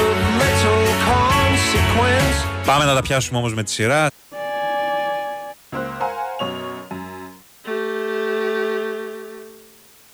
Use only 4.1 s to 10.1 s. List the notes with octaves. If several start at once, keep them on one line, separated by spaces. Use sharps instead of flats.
D5 G#5
C#2 A#3 C5 F#6
A#4 C5 F5 F#5 G#5 A#5
F#2 B2 C#5 F7
F#2
A3 G4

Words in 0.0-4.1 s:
of little consequence. Πάμε να τα πιάσουμε όμως με τη σειρά.